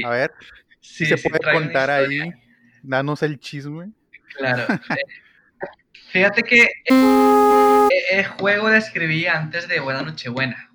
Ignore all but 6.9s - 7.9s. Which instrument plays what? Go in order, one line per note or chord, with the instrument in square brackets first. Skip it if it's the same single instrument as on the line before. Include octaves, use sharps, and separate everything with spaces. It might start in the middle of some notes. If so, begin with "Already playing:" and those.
Already playing: [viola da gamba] C4
[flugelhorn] G#4
[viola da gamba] C4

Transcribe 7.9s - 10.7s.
el juego la escribí antes de Buena Nochebuena.